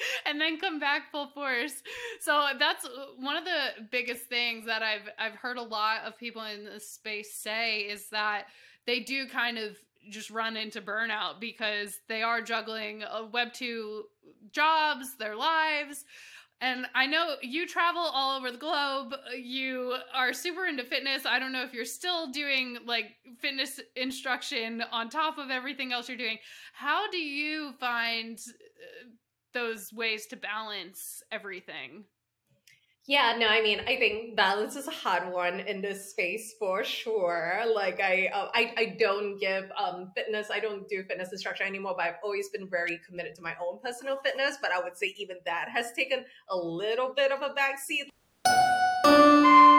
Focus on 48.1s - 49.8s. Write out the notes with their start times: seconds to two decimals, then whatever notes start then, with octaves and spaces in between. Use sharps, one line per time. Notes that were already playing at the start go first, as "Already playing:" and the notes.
48.46 F#5
49.04 D4
49.44 C6